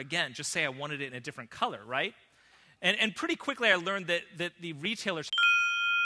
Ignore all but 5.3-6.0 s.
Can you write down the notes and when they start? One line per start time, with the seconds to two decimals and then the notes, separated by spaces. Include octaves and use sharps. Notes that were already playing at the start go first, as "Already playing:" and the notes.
5.33 G7
5.38 F6
5.43 D#7